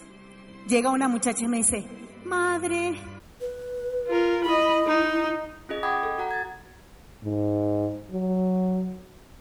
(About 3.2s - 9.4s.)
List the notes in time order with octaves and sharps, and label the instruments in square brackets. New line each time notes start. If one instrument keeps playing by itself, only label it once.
[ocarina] B4
[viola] F4 A#4
[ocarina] E4 [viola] D#5 B5
[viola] D#4
[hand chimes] C#4 F4 G#4 D#5
F#5 G5 B5 D6 D#6 G#6
A4
F#4 F#5 A#5
G#6 A6
[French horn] G#2
F#3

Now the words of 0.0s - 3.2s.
Llega una muchacha y me dice, madre,